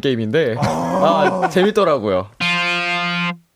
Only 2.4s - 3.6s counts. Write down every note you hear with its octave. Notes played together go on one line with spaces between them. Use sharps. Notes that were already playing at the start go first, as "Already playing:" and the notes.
F3 F4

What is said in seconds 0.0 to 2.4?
게임인데 아, 재밌더라고요.